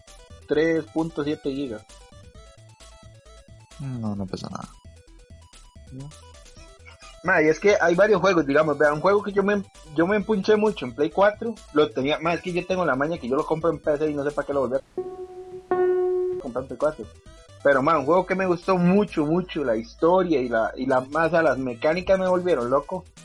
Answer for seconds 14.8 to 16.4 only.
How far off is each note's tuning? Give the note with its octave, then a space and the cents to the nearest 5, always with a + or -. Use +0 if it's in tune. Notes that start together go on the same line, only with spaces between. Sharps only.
F#4 -10
F#4 -25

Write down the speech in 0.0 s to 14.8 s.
3.7 gigas. No, no pasa nada. ¿No? y es que hay varios juegos, digamos, vean, un juego que yo me, yo me empunché mucho en Play 4, lo tenía, más es que yo tengo la maña que yo lo compro en PC y no sé para qué lo volví a